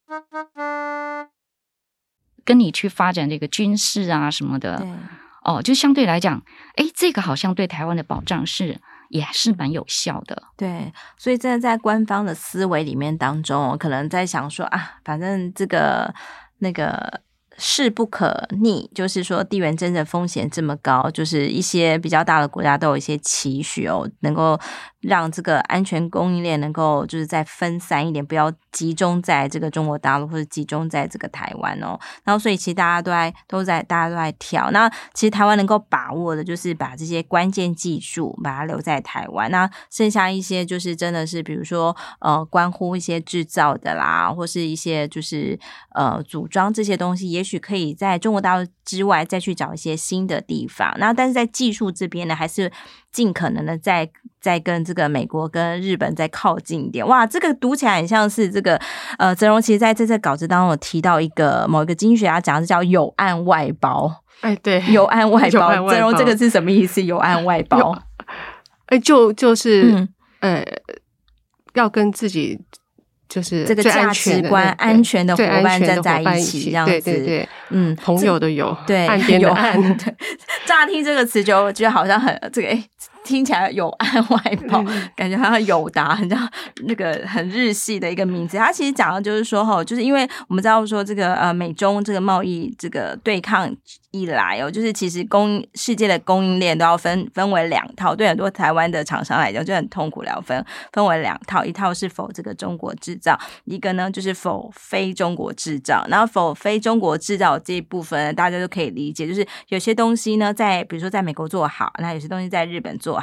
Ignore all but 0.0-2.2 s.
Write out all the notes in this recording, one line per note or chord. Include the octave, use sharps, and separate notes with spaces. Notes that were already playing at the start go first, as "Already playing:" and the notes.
D#4
D#4
D4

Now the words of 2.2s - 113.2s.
跟你去发展这个军事啊什么的，哦，就相对来讲，哎，这个好像对台湾的保障是也是蛮有效的。对，所以这在官方的思维里面当中，可能在想说啊，反正这个那个。势不可逆，就是说地缘政治风险这么高，就是一些比较大的国家都有一些期许哦，能够让这个安全供应链能够就是再分散一点，不要集中在这个中国大陆或者集中在这个台湾哦。然后所以其实大家都在都在大家都在挑，那其实台湾能够把握的就是把这些关键技术把它留在台湾，那剩下一些就是真的是比如说呃关乎一些制造的啦，或是一些就是呃组装这些东西也。许可以在中国大陆之外再去找一些新的地方，那但是在技术这边呢，还是尽可能的再再跟这个美国跟日本再靠近一点。哇，这个读起来很像是这个呃，泽荣其实在这次稿子当中有提到一个某一个经济学家讲的叫“有案外包”。哎，对，有案外包，泽荣这个是什么意思？有案外包，哎，就就是、嗯、呃，要跟自己。就是这个价值观、安全的伙伴站在一起，这样子，对对对，嗯，朋友的友，对，岸边 的岸， 对，乍听这个词就觉得好像很这个哎。听起来有岸外包， 感觉好像友达，很像那个很日系的一个名字。它其实讲的就是说，哈，就是因为我们知道说这个呃美中这个贸易这个对抗以来哦，就是其实供世界的供应链都要分分为两套，对很多台湾的厂商来讲就很痛苦了，分分为两套，一套是否这个中国制造，一个呢就是否非中国制造。然后否非中国制造这一部分，大家都可以理解，就是有些东西呢在比如说在美国做好，那有些东西在日本做。